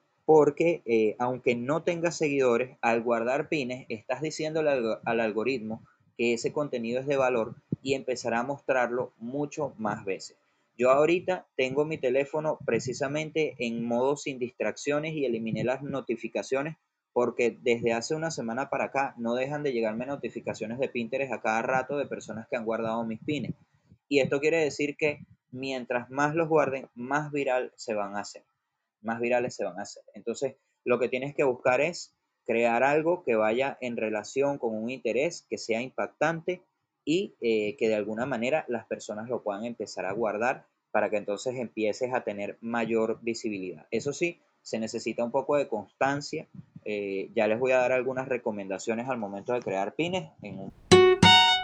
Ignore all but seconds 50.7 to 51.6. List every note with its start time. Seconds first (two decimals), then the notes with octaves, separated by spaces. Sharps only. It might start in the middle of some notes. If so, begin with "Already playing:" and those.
50.91 F#4
51.23 F#5 A#5